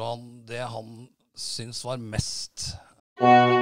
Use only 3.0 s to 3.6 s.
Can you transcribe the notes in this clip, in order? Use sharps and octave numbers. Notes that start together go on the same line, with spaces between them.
B2 F#4